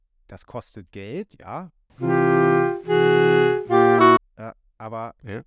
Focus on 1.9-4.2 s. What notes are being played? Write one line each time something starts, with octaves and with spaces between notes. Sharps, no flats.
C3 E3 F4 G4
C3 E3 F#4 G#4
A#2 F4 G4
E4 F#4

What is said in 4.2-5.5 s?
äh, aber ja.